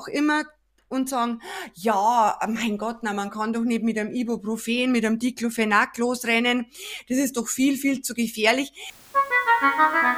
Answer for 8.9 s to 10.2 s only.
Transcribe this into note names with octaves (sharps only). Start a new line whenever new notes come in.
C#5
B4
A#4
C#4
D#4
E4
B3